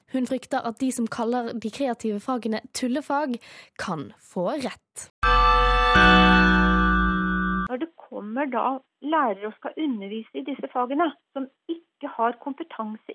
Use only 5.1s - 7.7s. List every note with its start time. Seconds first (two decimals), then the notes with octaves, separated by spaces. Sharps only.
5.23 F#1 B3 A5 D6 E6 G6
5.95 A1 F#3 D#4 F#6 G6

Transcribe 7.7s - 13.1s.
Når det kommer da lærere og skal undervise i disse fagene, som ikke har kompetanse